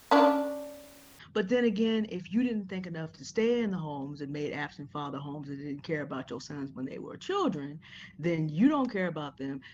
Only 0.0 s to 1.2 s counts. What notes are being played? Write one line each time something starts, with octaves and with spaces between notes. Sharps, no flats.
C#4 D4 D5